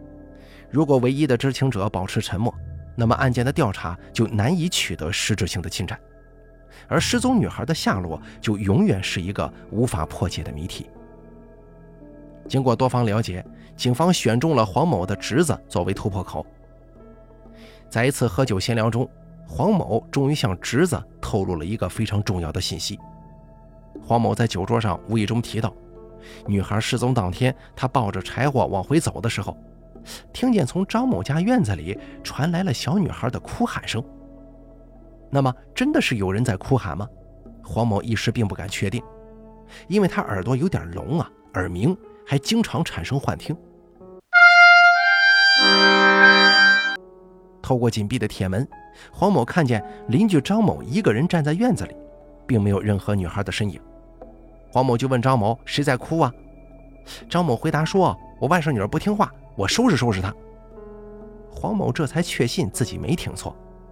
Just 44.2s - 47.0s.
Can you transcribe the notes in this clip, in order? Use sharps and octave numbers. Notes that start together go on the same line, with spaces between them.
F5
G5
G3 C4 D#4
G5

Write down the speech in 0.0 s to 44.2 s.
如果唯一的知情者保持沉默，那么案件的调查就难以取得实质性的进展，而失踪女孩的下落就永远是一个无法破解的谜题。经过多方了解，警方选中了黄某的侄子作为突破口。在一次喝酒闲聊中，黄某终于向侄子透露了一个非常重要的信息。黄某在酒桌上无意中提到，女孩失踪当天，他抱着柴火往回走的时候，听见从张某家院子里传来了小女孩的哭喊声。那么，真的是有人在哭喊吗？黄某一时并不敢确定，因为他耳朵有点聋啊，耳鸣，还经常产生幻听。